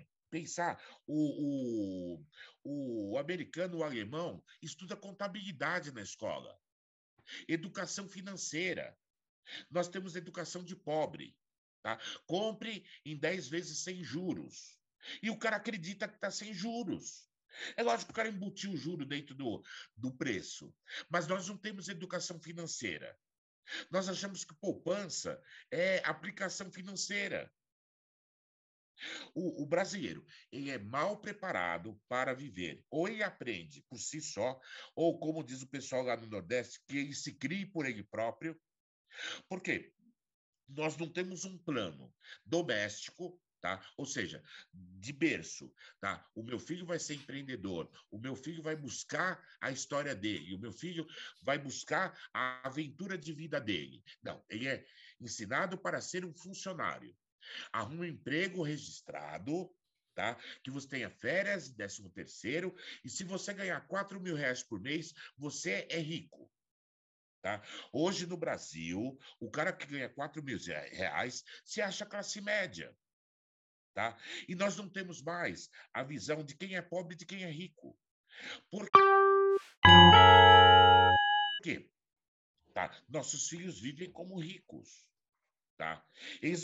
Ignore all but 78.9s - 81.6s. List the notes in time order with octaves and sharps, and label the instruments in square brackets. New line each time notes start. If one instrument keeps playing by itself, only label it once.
[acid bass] G4 [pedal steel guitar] D6 G6
[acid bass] F#2 [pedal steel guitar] F3 B5 [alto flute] G#5 [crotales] G#6 F#7
[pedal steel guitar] A4 A#4 E5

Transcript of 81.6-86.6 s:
quê? Tá? Nossos filhos vivem como ricos. Tá? Eles